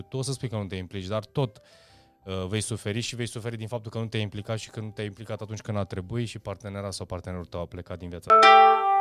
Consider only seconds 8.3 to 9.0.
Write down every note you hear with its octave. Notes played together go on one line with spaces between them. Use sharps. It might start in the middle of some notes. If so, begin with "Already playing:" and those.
Already playing: A3
G4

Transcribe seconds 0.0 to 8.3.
Tu o să spui că nu te implici, dar tot uh, vei suferi și vei suferi din faptul că nu te-ai implicat și că nu te-ai implicat atunci când a trebuit și partenera sau partenerul tău a plecat din viața